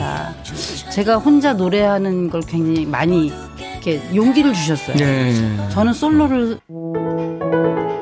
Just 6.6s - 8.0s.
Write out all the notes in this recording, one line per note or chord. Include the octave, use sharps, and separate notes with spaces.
E3
A4
B4
E3 C#5
B4
A4
G#4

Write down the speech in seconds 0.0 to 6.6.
다 제가 혼자 노래하는 걸 굉장히 많이 이렇게 용기를 주셨어요. 예. 저는 솔로를